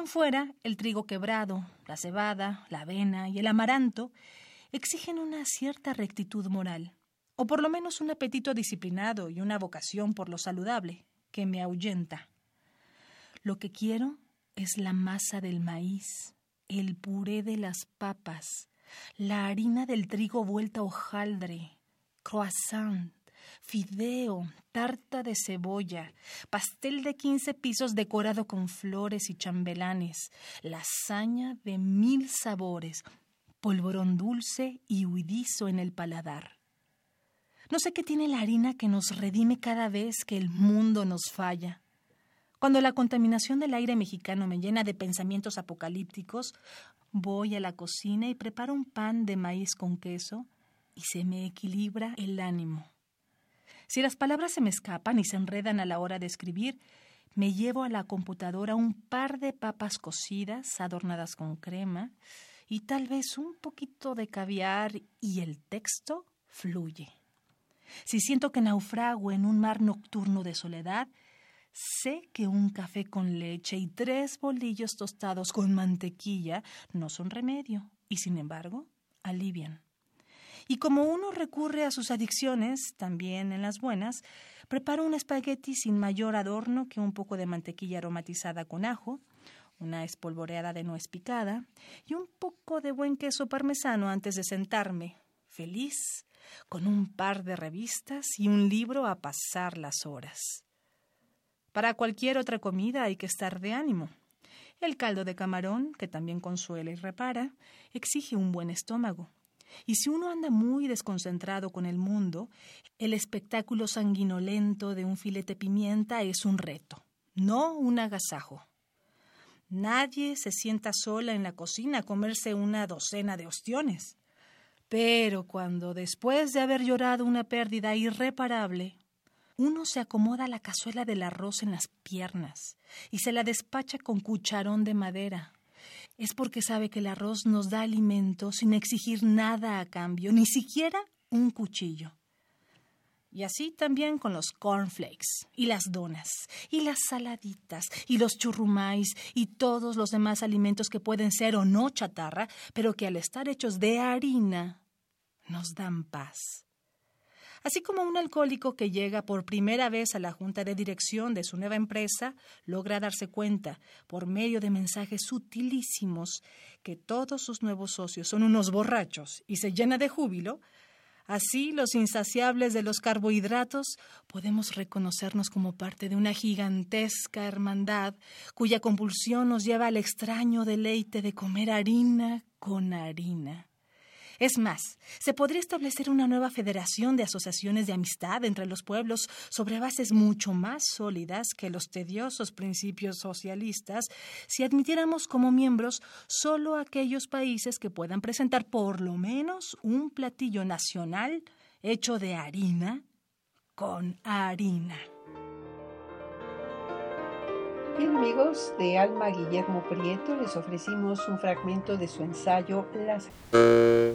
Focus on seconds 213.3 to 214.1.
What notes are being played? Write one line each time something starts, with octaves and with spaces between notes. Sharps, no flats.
A#2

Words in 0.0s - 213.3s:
en fuera, el trigo quebrado, la cebada, la avena y el amaranto exigen una cierta rectitud moral o por lo menos un apetito disciplinado y una vocación por lo saludable, que me ahuyenta. Lo que quiero es la masa del maíz, el puré de las papas, la harina del trigo vuelta hojaldre, croissant, fideo, tarta de cebolla, pastel de quince pisos decorado con flores y chambelanes, lasaña de mil sabores, polvorón dulce y huidizo en el paladar. No sé qué tiene la harina que nos redime cada vez que el mundo nos falla. Cuando la contaminación del aire mexicano me llena de pensamientos apocalípticos, voy a la cocina y preparo un pan de maíz con queso y se me equilibra el ánimo. Si las palabras se me escapan y se enredan a la hora de escribir, me llevo a la computadora un par de papas cocidas adornadas con crema y tal vez un poquito de caviar y el texto fluye. Si siento que naufrago en un mar nocturno de soledad, sé que un café con leche y tres bolillos tostados con mantequilla no son remedio y, sin embargo, alivian. Y como uno recurre a sus adicciones, también en las buenas, preparo un espagueti sin mayor adorno que un poco de mantequilla aromatizada con ajo, una espolvoreada de nuez picada y un poco de buen queso parmesano antes de sentarme, feliz, con un par de revistas y un libro a pasar las horas. Para cualquier otra comida hay que estar de ánimo. El caldo de camarón, que también consuela y repara, exige un buen estómago. Y si uno anda muy desconcentrado con el mundo, el espectáculo sanguinolento de un filete pimienta es un reto, no un agasajo. Nadie se sienta sola en la cocina a comerse una docena de ostiones. Pero cuando después de haber llorado una pérdida irreparable, uno se acomoda la cazuela del arroz en las piernas y se la despacha con cucharón de madera. Es porque sabe que el arroz nos da alimento sin exigir nada a cambio, ni siquiera un cuchillo. Y así también con los cornflakes y las donas y las saladitas y los churrumais y todos los demás alimentos que pueden ser o no chatarra, pero que al estar hechos de harina nos dan paz. Así como un alcohólico que llega por primera vez a la junta de dirección de su nueva empresa logra darse cuenta, por medio de mensajes sutilísimos, que todos sus nuevos socios son unos borrachos y se llena de júbilo, Así, los insaciables de los carbohidratos podemos reconocernos como parte de una gigantesca hermandad cuya compulsión nos lleva al extraño deleite de comer harina con harina. Es más, se podría establecer una nueva federación de asociaciones de amistad entre los pueblos sobre bases mucho más sólidas que los tediosos principios socialistas si admitiéramos como miembros solo aquellos países que puedan presentar por lo menos un platillo nacional hecho de harina con harina. Bien amigos, de Alma Guillermo Prieto les ofrecimos un fragmento de su ensayo Las